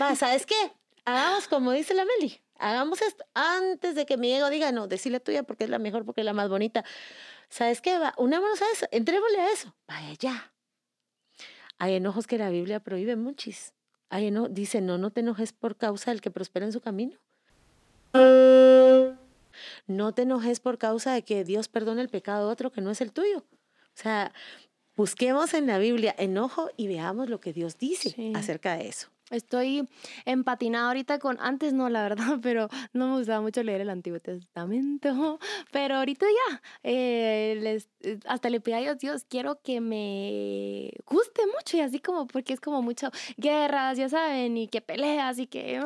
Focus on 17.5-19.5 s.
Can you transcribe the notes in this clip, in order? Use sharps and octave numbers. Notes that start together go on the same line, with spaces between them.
C4